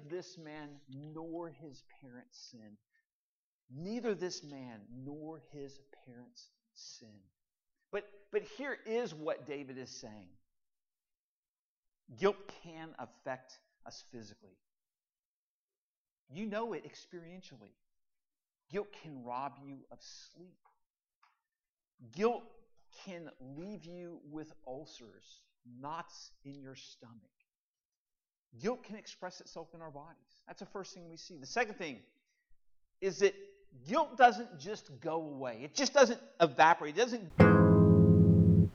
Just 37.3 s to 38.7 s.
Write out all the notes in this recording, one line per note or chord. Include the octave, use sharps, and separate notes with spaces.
F2 G#2 E3 G#3 C5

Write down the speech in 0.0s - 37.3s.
this man nor his parents sinned. Neither this man nor his parents sinned. But, but here is what David is saying guilt can affect us physically. You know it experientially. Guilt can rob you of sleep. Guilt can leave you with ulcers, knots in your stomach. Guilt can express itself in our bodies. That's the first thing we see. The second thing is that guilt doesn't just go away. It just doesn't evaporate. It doesn't